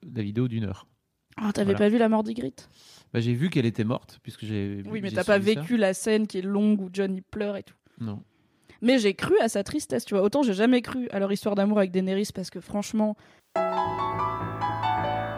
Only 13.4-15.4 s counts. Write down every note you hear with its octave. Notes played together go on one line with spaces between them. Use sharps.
F#3 E5 G#5
A5
G#5 B5
A1
A5 C#6
A1
B5 D6
A1
G#5 B5
A2
F#5 A5
A1
D5 F#5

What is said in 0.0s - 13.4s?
la vidéo d'une heure. Ah, t'avais Voilà. pas vu la mort d'Ygritte Bah, j'ai vu qu'elle était morte, puisque j'ai. Oui, mais t'as pas ça. vécu la scène qui est longue où John il pleure et tout. Non. Mais j'ai cru à sa tristesse, tu vois. Autant j'ai jamais cru à leur histoire d'amour avec Daenerys parce que franchement,